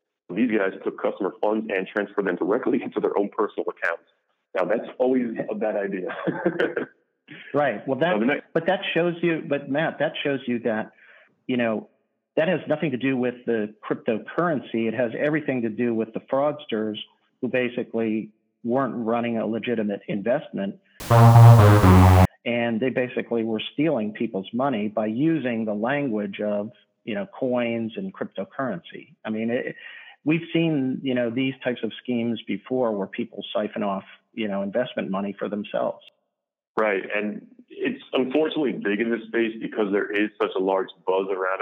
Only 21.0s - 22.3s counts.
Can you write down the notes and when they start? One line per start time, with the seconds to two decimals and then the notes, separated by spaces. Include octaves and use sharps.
21.10 A#2
21.35 A#2
21.58 G#2
21.83 F#2